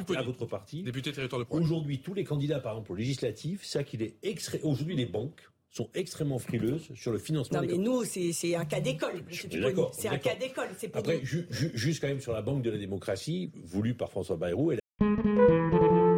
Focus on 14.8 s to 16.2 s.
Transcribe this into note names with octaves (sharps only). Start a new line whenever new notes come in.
G#3
A3
G#3
B4
E3
F3 A4
E3
F3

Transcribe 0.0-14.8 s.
votre parti. Député territoire de Aujourd'hui, tous les candidats, par exemple, aux législatives, c'est qu'il est extrait. Aujourd'hui, les banques sont extrêmement frileuses sur le financement. Non, mais nous, c'est un cas d'école. C'est un cas d'école. Après, juste quand même sur la Banque de la démocratie, voulue par François Bayrou, elle